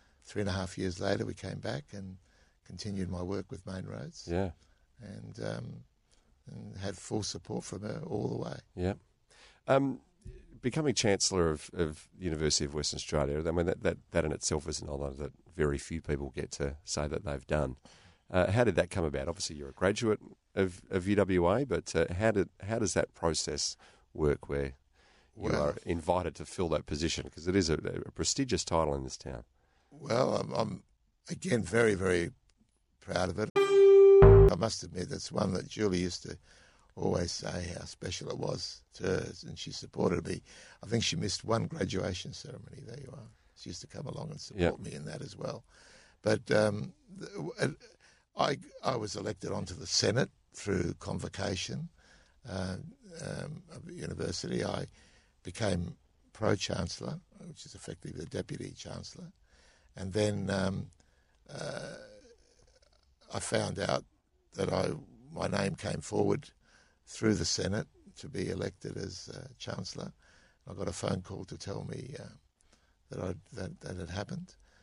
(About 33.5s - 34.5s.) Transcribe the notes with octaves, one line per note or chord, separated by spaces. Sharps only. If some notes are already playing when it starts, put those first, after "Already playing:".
G4
G#1